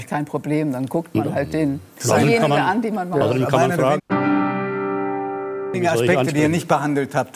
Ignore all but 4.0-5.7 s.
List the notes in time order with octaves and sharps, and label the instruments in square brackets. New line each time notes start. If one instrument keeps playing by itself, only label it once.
[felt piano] C3 G3 D4 G4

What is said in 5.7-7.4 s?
wenigen Aspekte, die ihr nicht behandelt habt